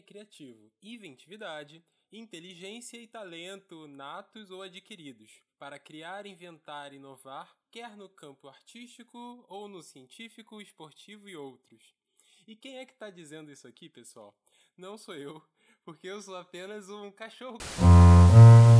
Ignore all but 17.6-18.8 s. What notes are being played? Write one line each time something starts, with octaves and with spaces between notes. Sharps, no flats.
F2
A#2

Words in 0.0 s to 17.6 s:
é criativo. Inventividade, inteligência e talento natos ou adquiridos para criar, inventar inovar, quer no campo artístico ou no científico, esportivo e outros. E quem é que está dizendo isso aqui, pessoal? Não sou eu, porque eu sou apenas um cachorro